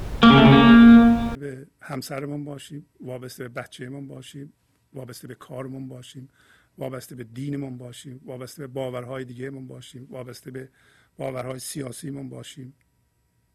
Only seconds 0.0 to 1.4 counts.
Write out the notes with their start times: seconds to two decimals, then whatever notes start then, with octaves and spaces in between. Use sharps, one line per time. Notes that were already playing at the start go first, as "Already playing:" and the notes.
0.23 A#3
0.30 C#3
0.38 A3
0.45 C#3
0.52 A#3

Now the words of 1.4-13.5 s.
به همسرمون باشیم وابسته به بچهمون باشیم وابسته به کارمون باشیم وابسته به دینمون باشیم وابسته به باورهای دیگهمون باشیم وابسته به باورهای سیاسیمون باشیم.